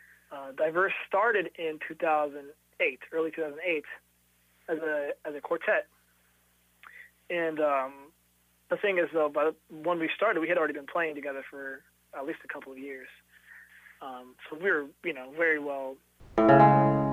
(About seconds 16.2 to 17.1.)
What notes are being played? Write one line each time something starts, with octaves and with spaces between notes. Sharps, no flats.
A2
C#3
G#3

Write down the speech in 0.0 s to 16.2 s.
Uh, Diverse started in 2008, early 2008, as a as a quartet. And um, the thing is, though, but when we started, we had already been playing together for at least a couple of years. Um, so we were, you know, very well